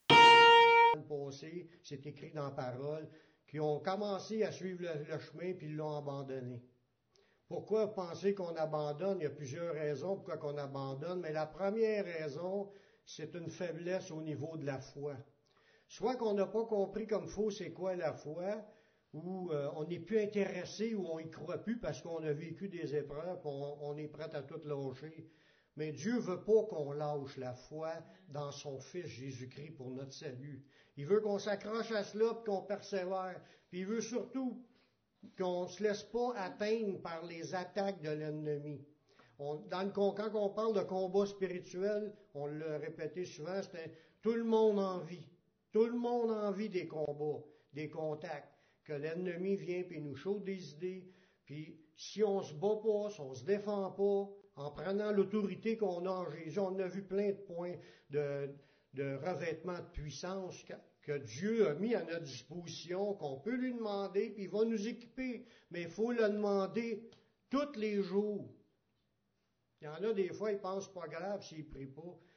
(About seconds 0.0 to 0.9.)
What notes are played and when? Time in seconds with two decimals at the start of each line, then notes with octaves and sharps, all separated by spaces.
0.11 A#4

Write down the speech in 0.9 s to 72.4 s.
le passé, c'est écrit dans la parole, qui ont commencé à suivre le, chemin, puis ils l'ont abandonné. Pourquoi penser qu'on abandonne? Il y a plusieurs raisons pourquoi qu'on abandonne, mais la première raison, c'est une faiblesse au niveau de la foi. Soit qu'on n'a pas compris comme faux c'est quoi la foi, ou euh, on n'est plus intéressé, ou on y croit plus parce qu'on a vécu des épreuves, on, on est prêt à tout lâcher. Mais Dieu veut pas qu'on lâche la foi dans son Fils Jésus-Christ pour notre salut. Il veut qu'on s'accroche à cela, qu'on persévère. Puis il veut surtout qu'on ne se laisse pas atteindre par les attaques de l'ennemi. quand on parle de combat spirituel, on l'a répété souvent, c'est tout le monde en vit. Tout le monde en vit des combats, des contacts. Que l'ennemi vient puis nous chaude des idées. Puis si on se bat pas, si on se défend pas, en prenant l'autorité qu'on a en Jésus, on a vu plein de points de, revêtement de puissance que, Dieu a mis à notre disposition, qu'on peut lui demander, puis il va nous équiper. Mais il faut le demander tous les jours. Il y en a des fois, ils pensent pas grave s'ils prient pas.